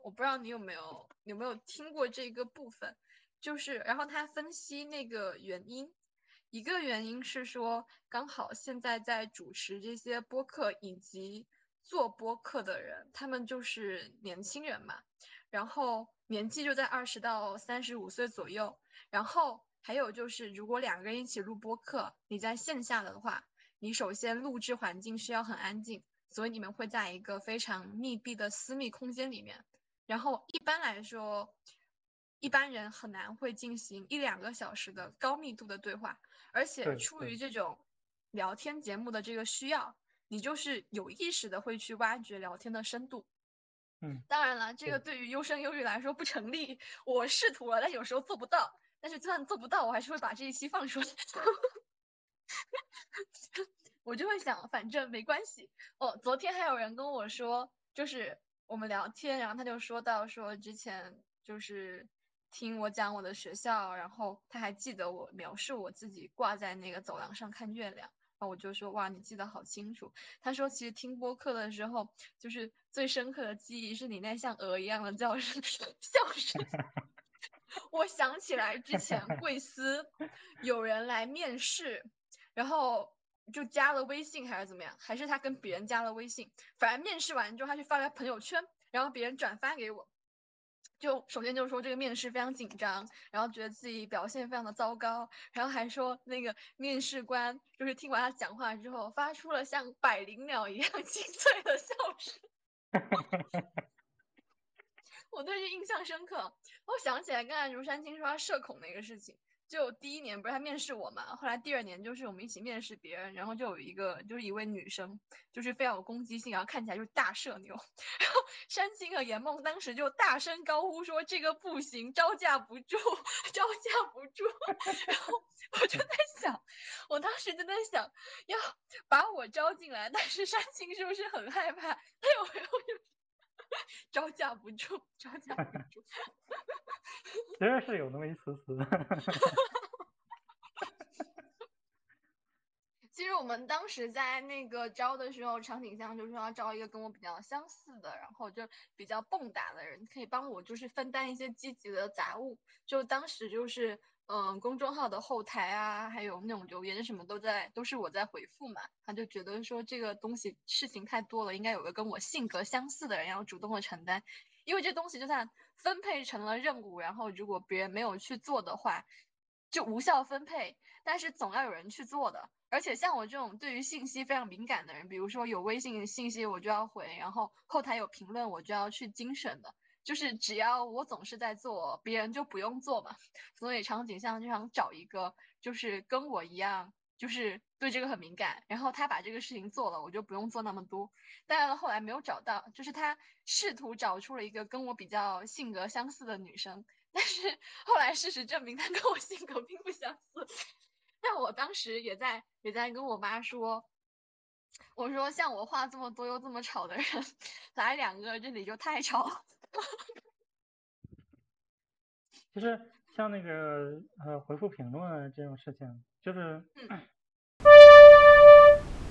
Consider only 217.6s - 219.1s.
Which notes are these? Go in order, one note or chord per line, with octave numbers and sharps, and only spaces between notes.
D5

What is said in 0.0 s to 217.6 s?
我不知道你有没有有没有听过这个部分，就是然后他分析那个原因，一个原因是说刚好现在在主持这些播客以及做播客的人，他们就是年轻人嘛，然后年纪就在二十到三十五岁左右，然后还有就是如果两个人一起录播客，你在线下的话。你首先录制环境需要很安静，所以你们会在一个非常密闭的私密空间里面。然后一般来说，一般人很难会进行一两个小时的高密度的对话。而且出于这种聊天节目的这个需要，你就是有意识的会去挖掘聊天的深度。嗯，当然了，这个对于优生优育来说不成立。我试图了，但有时候做不到。但是就算做不到，我还是会把这一期放出来。我就会想，反正没关系。哦，昨天还有人跟我说，就是我们聊天，然后他就说到说之前就是听我讲我的学校，然后他还记得我描述我自己挂在那个走廊上看月亮。然后我就说哇，你记得好清楚。他说其实听播客的时候，就是最深刻的记忆是你那像鹅一样的叫声笑声。我想起来之前贵司有人来面试。然后就加了微信还是怎么样？还是他跟别人加了微信？反正面试完之后，他就发了朋友圈，然后别人转发给我。就首先就是说这个面试非常紧张，然后觉得自己表现非常的糟糕，然后还说那个面试官就是听完他讲话之后，发出了像百灵鸟一样 清脆的笑声。我对这印象深刻。我想起来刚才如山青说他社恐的一个事情。就第一年不是他面试我嘛，后来第二年就是我们一起面试别人，然后就有一个就是一位女生，就是非常有攻击性，然后看起来就是大社牛，然后山青和严梦当时就大声高呼说这个不行，招架不住，招架不住，然后我就在想，我当时就在想要把我招进来，但是山青是不是很害怕？他有没有就招架不住，招架不住。其实是有那么一丝丝。其实我们当时在那个招的时候，场景上就是说要招一个跟我比较相似的，然后就比较蹦跶的人，可以帮我就是分担一些积极的杂物。就当时就是。嗯，公众号的后台啊，还有那种留言什么都在，都是我在回复嘛。他就觉得说这个东西事情太多了，应该有个跟我性格相似的人要主动的承担，因为这东西就算分配成了任务，然后如果别人没有去做的话，就无效分配。但是总要有人去做的，而且像我这种对于信息非常敏感的人，比如说有微信信息我就要回，然后后台有评论我就要去精审的。就是只要我总是在做，别人就不用做嘛。所以场景上就想找一个，就是跟我一样，就是对这个很敏感，然后他把这个事情做了，我就不用做那么多。但后来没有找到，就是他试图找出了一个跟我比较性格相似的女生，但是后来事实证明他跟我性格并不相似。但我当时也在也在跟我妈说。我说像我话这么多又这么吵的人，来两个这里就太吵。就是像那个呃回复评论这种事情，就是，